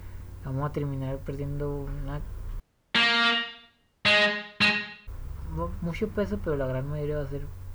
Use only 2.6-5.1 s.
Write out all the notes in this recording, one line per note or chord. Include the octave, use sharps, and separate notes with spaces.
A#3
G#3
G#3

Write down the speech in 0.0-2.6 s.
vamos a terminar perdiendo